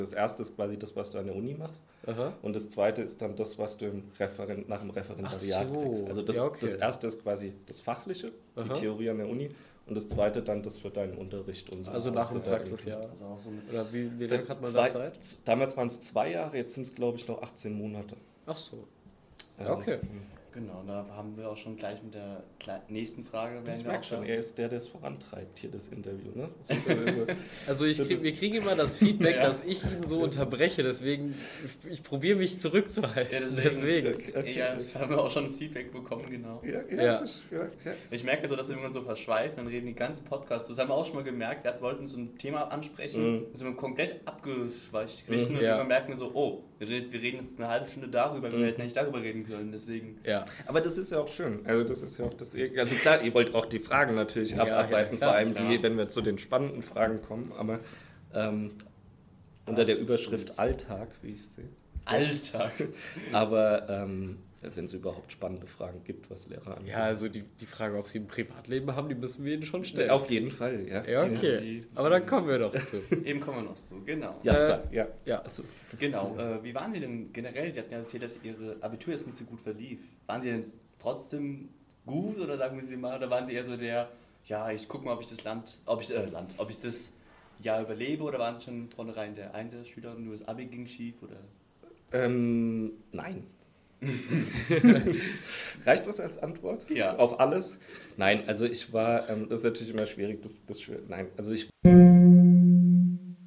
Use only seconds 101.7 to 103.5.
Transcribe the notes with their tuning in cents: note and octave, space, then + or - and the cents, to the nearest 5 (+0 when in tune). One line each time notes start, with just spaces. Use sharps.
F3 +25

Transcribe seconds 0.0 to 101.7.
Das erste ist quasi das, was du an der Uni machst. Aha. Und das zweite ist dann das, was du im Referen nach dem Referendariat so, kriegst. Also das, ja, okay. das erste ist quasi das Fachliche, Aha. die Theorie an der Uni. Und das zweite dann das für deinen Unterricht. Und so. Also nach dem Praxisjahr. Also auch so Oder wie, wie lange hat man zwei, da Zeit? Damals waren es zwei Jahre, jetzt sind es glaube ich noch 18 Monate. Ach so. Also, Okay. Genau, da haben wir auch schon gleich mit der nächsten Frage. werden Ich wir merke auch schon, er ist der, der es vorantreibt, hier das Interview. Ne? Also, ich krieg, wir kriegen immer das Feedback, Ja. dass ich ihn so unterbreche, deswegen ich, ich probiere mich zurückzuhalten. Ja, deswegen. deswegen. Okay. Ja, das haben wir auch schon das Feedback bekommen, genau. ja, ja, Ja. das ist- ja, ja. Ich merke so, dass wir irgendwann so verschweifen, dann reden die ganzen Podcasts. Das haben wir auch schon mal gemerkt. Wir wollten so ein Thema ansprechen, Mhm. sind wir komplett abgeschweicht Mhm, und ja. irgendwann merken wir so, oh, wir reden, wir reden jetzt eine halbe Stunde darüber, wir Mhm. hätten eigentlich darüber reden sollen. Deswegen. Ja. Aber das ist ja auch schön. Also das ist ja auch das. Also klar, ihr wollt auch die Fragen natürlich Ja, abarbeiten, ja, klar, vor allem klar. die, wenn wir zu den spannenden Fragen kommen. Aber ähm, unter der Überschrift Alltag, wie ich sehe. Alltag. Aber ähm, wenn es überhaupt spannende Fragen gibt, was Lehrer angeht. Ja, also die, die Frage, ob sie ein Privatleben haben, die müssen wir ihnen schon stellen. Auf jeden Fall, ja. Ja, okay. Die- Aber dann kommen wir doch zu. Eben kommen wir noch so, genau. Jasper, ja. Ja. Also, Genau. Äh, wie waren Sie denn generell? Sie hatten ja erzählt, dass Ihre Abitur jetzt nicht so gut verlief. Waren Sie denn trotzdem gut oder sagen wir Sie mal, oder waren Sie eher so der, ja, ich gucke mal, ob ich das Land, ob ich äh, Land, ob ich das Jahr überlebe oder waren Sie schon vornherein der Einserschüler und nur das Abi ging schief oder? Ähm, nein. Reicht das als Antwort? Ja. Auf alles? Nein, also ich war, ähm, das ist natürlich immer schwierig, das, das nein, also ich